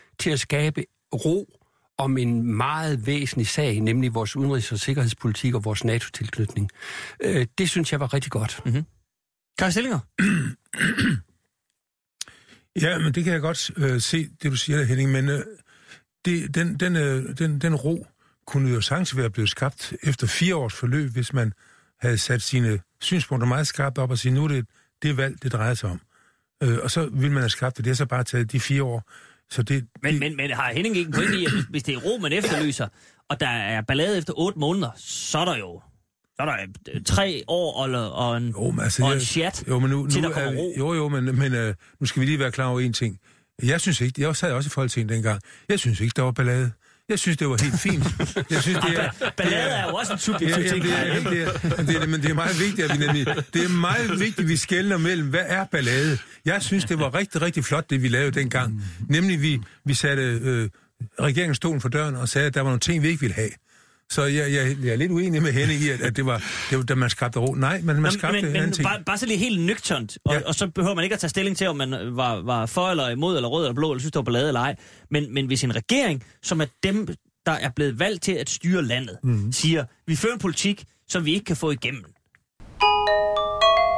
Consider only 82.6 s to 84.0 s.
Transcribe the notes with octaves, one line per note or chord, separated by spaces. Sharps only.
G#4 G#5 B5
D#5
D6
E5 C#6 D#7
F5